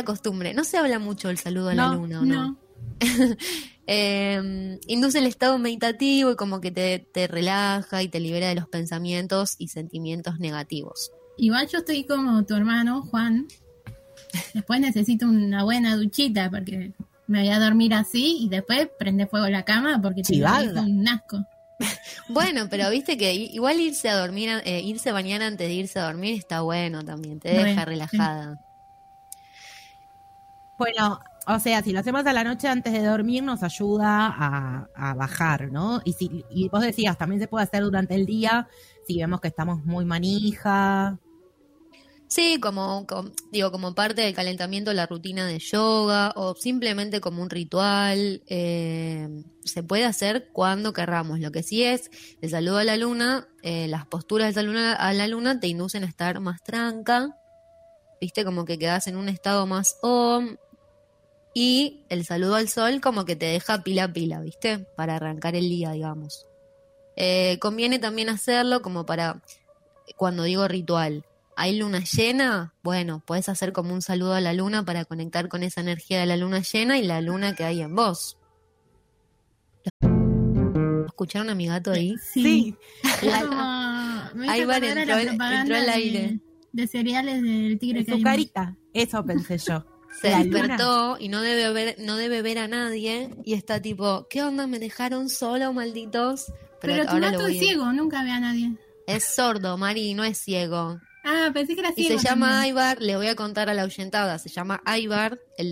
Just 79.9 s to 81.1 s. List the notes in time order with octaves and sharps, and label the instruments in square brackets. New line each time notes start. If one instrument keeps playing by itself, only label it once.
[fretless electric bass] F#1 B2 F3 A3
F#2 C3 G3
D#3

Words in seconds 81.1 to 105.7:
escucharon a mi gato ahí? Sí. ahí va, entró, entró al aire. De, cereales del tigre Su carita, eso pensé yo. Se despertó y no debe ver, no debe ver a nadie y está tipo, ¿qué onda? ¿Me dejaron solo, malditos? Pero, tu gato es ciego, nunca ve a nadie. Es sordo, Mari, no es ciego. Ah, pensé que era ciego. Y se llama Ivar, le voy a contar a la ahuyentada, se llama Ivar, el